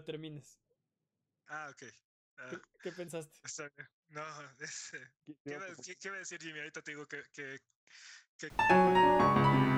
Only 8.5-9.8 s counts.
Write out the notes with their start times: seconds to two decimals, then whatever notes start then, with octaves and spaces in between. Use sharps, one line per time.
8.59 A5
8.70 F#3 G#5
8.87 F#3
8.95 A#5
9.03 D4
9.19 C#2 C#6
9.36 C#2
9.44 B5
9.53 C3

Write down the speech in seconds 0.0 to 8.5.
termines. Ah, ok. Ah, ¿Qué, pensaste? No, ¿qué, iba, a decir Jimmy? Ahorita te digo que, que, ¿Qué